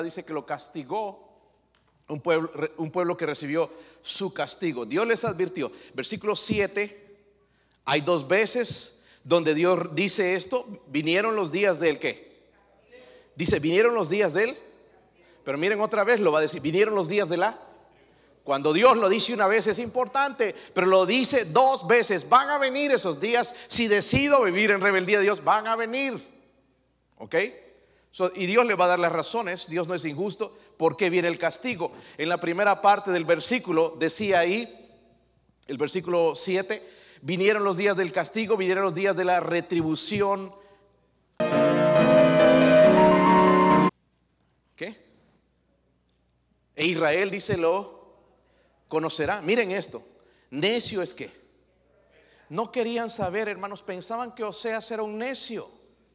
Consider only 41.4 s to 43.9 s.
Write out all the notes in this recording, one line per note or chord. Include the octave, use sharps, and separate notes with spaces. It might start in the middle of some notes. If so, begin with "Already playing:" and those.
Already playing: D3 F3 A#3 D#5
D3 F3 A#3
E3 A3 C4 D#5
D5
E3 A3 C4 D5
D#5
F#3 A3 D4
A#5
C6
F#3 A3 D4 C#6
C6
D#3 F#3 A3 D4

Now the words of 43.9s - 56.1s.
¿Qué? E Israel, dice, lo conocerá. Miren esto. Necio es que. No querían saber, hermanos, pensaban que Oseas era un necio.